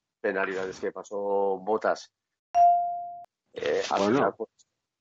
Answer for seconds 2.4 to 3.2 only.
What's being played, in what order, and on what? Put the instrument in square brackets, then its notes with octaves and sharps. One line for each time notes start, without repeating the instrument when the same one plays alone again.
[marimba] F5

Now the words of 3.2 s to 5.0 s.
eh, Bueno. pues,